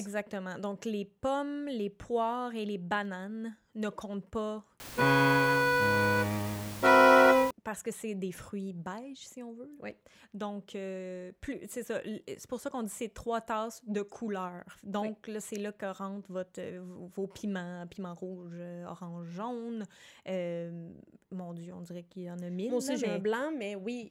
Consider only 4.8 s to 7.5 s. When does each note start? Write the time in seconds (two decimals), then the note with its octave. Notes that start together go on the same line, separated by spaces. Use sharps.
4.98 C#3 B4
5.79 G#2
6.83 C4 F#4 A#4 B4 E5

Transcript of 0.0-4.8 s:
Exactement. Donc, les pommes, les poires et les bananes ne comptent pas